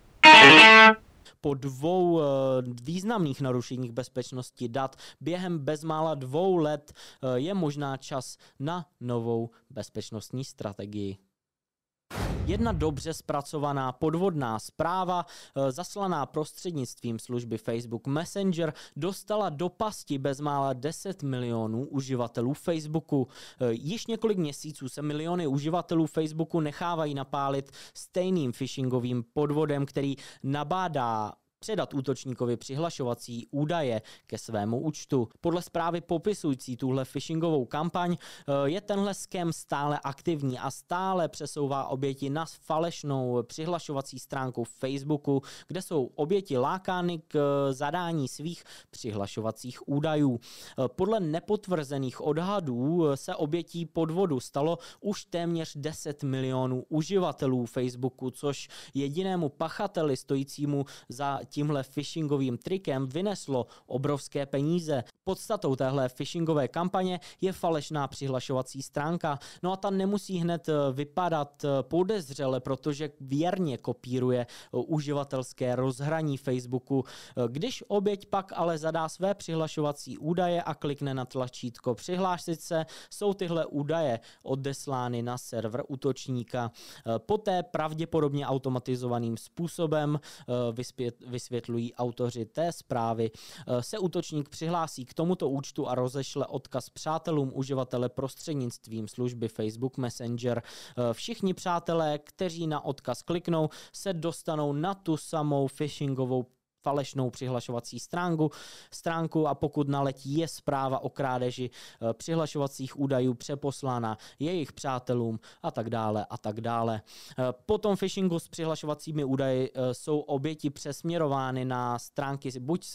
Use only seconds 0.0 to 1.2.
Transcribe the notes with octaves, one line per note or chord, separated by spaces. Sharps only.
D#4
A3
C#3
D#3
A3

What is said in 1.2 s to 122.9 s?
po dvou eh, významných narušeních bezpečnosti dat během bezmála mála dvou let eh, je možná čas na novou bezpečnostní strategii. Jedna dobře zpracovaná podvodná zpráva, eh, zaslaná prostřednictvím služby Facebook Messenger, dostala do pasti bezmála 10 milionů uživatelů Facebooku. Eh, již několik měsíců se miliony uživatelů Facebooku nechávají napálit stejným phishingovým podvodem, který nabádá předat útočníkovi přihlašovací údaje ke svému účtu. Podle zprávy popisující tuhle phishingovou kampaň eh, je tenhle skem stále aktivní a stále přesouvá oběti na falešnou přihlašovací stránku Facebooku, kde jsou oběti lákány k eh, zadání svých přihlašovacích údajů. Eh, podle nepotvrzených odhadů se obětí podvodu stalo už téměř 10 milionů uživatelů Facebooku, což jedinému pachateli stojícímu za tímhle phishingovým trikem vyneslo obrovské peníze. Podstatou téhle phishingové kampaně je falešná přihlašovací stránka. No a ta nemusí hned vypadat podezřele, protože věrně kopíruje uživatelské rozhraní Facebooku. Když oběť pak ale zadá své přihlašovací údaje a klikne na tlačítko přihlásit se, jsou tyhle údaje odeslány na server útočníka. Poté pravděpodobně automatizovaným způsobem, vysvětlují autoři té zprávy, se útočník přihlásí k tomuto účtu a rozešle odkaz přátelům uživatele prostřednictvím služby Facebook Messenger. Všichni přátelé, kteří na odkaz kliknou, se dostanou na tu samou phishingovou falešnou přihlašovací stránku, stránku a pokud naletí je zpráva o krádeži eh, přihlašovacích údajů přeposlána jejich přátelům a tak dále a tak dále. Eh, po tom phishingu s přihlašovacími údaji eh, jsou oběti přesměrovány na stránky buď s